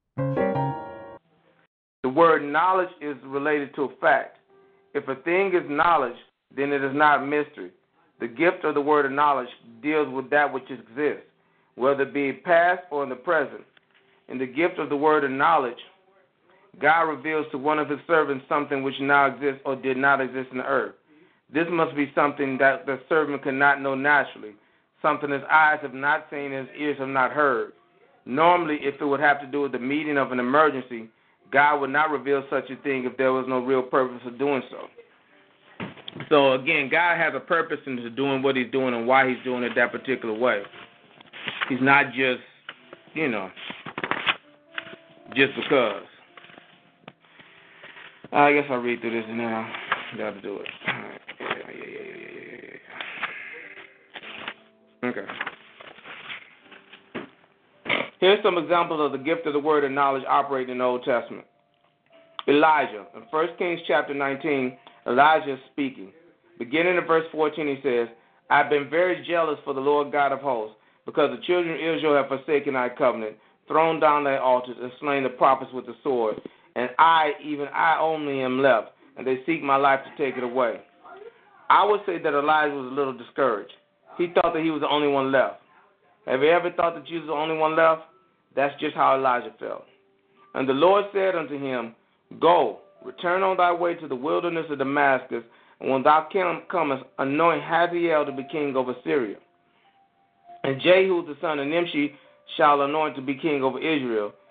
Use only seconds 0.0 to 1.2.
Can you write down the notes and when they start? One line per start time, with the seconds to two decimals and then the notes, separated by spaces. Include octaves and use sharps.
0.18 C#3 C5
0.37 G3 C4 G4 A#4 C#5
0.55 C#3 G5 A#5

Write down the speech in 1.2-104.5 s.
The word knowledge is related to a fact. If a thing is knowledge, then it is not mystery. The gift of the word of knowledge deals with that which exists, whether it be past or in the present. In the gift of the word of knowledge, God reveals to one of his servants something which now exists or did not exist in the earth. This must be something that the servant cannot know naturally, something his eyes have not seen, his ears have not heard. Normally, if it would have to do with the meeting of an emergency, God would not reveal such a thing if there was no real purpose of doing so. So again, God has a purpose into doing what He's doing and why He's doing it that particular way. He's not just, you know, just because. I guess I'll read through this now. Got to do it. Yeah, yeah, yeah, yeah, yeah, yeah. Okay. Here's some examples of the gift of the word and knowledge operating in the Old Testament. Elijah. In 1 Kings chapter 19, Elijah is speaking. Beginning in verse 14, he says, I've been very jealous for the Lord God of hosts, because the children of Israel have forsaken thy covenant, thrown down thy altars, and slain the prophets with the sword. And I, even I only, am left, and they seek my life to take it away. I would say that Elijah was a little discouraged. He thought that he was the only one left. Have you ever thought that you was the only one left? That's just how Elijah felt. And the Lord said unto him, Go, return on thy way to the wilderness of Damascus, and when thou comest, anoint Hazael to be king over Syria. And Jehu the son of Nimshi shall anoint to be king over Israel.